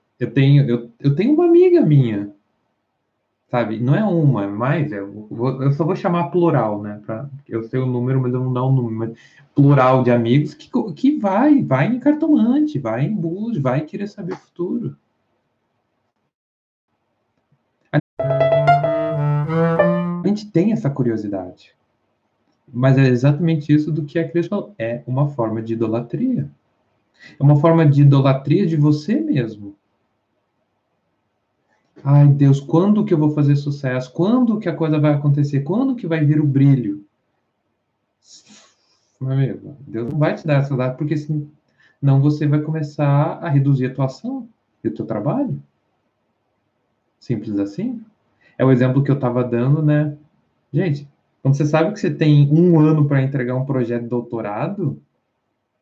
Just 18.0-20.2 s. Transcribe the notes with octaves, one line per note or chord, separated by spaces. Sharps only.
C#3 E5
E5
E5
D3 E5
F5
D#3 E5
D3
E3
F3 D5